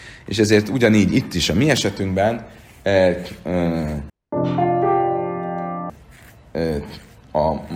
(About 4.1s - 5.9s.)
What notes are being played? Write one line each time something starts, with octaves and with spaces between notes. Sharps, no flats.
F2 C3 D4
F4
G4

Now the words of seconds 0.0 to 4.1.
és ezért ugyanígy itt is a mi esetünkben e, e,